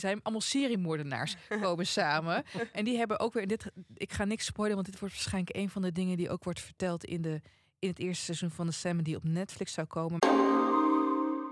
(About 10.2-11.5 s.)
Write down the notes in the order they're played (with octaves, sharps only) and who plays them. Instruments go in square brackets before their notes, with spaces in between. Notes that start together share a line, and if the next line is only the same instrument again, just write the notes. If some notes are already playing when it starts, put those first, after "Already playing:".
[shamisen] A#3 [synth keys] C#4 G4 C5 [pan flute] D#4 [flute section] C6 D6 D#6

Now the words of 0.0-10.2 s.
Zijn allemaal seriemoordenaars komen samen. En die hebben ook weer dit. Ik ga niks spoilen, want dit wordt waarschijnlijk een van de dingen die ook wordt verteld in de in het eerste seizoen van de Sandman die op Netflix zou komen.